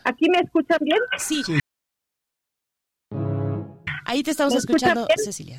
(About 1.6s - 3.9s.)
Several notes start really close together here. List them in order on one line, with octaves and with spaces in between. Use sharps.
G#2 C#3 E3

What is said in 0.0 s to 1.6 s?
¿Aquí me escuchan bien? Sí,